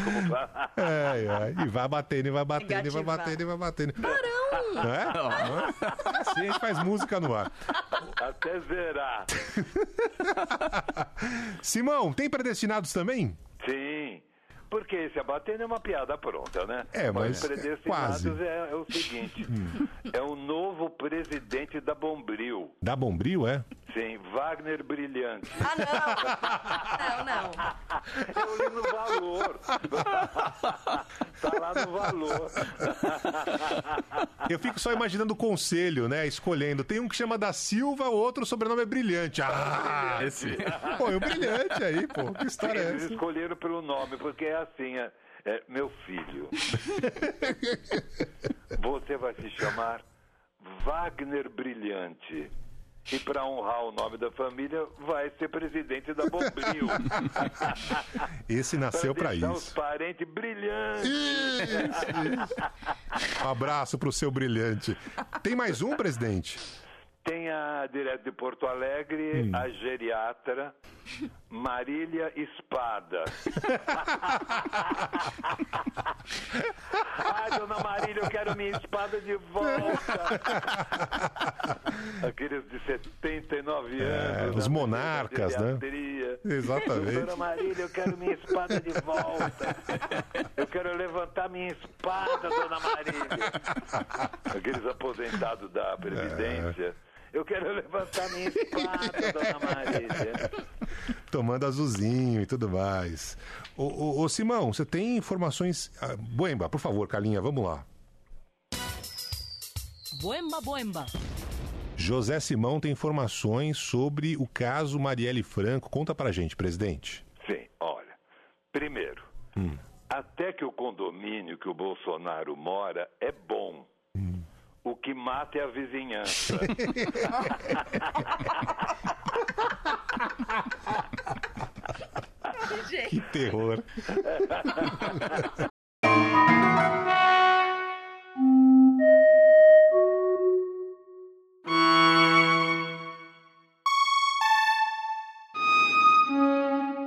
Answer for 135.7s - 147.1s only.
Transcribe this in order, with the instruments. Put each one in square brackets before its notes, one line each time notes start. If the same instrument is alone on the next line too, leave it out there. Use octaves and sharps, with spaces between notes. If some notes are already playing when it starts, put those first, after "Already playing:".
[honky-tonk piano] A2 D#4 C6 [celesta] D7
[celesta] B5 D#6 A#6
[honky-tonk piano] E3 A#3 C7
F#4
[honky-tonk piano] E5 F#5 [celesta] A#5
[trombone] F#4
[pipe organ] C4
D#5
F#4
[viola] E3 C#6
[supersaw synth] C#6
A5
[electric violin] D#6
C#4